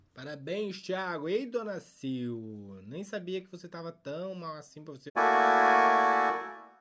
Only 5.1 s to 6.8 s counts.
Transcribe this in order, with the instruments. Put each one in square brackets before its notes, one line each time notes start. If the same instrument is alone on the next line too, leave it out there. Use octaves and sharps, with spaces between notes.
[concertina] A3 A#3 E4 F#4 D5 G#5